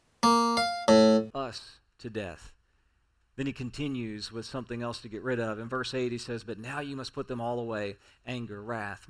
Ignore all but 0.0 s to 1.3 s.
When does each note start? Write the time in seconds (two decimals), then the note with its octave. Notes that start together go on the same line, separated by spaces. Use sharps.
0.23 A#3
0.57 F5
0.88 A2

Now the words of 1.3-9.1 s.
us to death. Then he continues with something else to get rid of. In verse 8, he says, But now you must put them all away anger, wrath,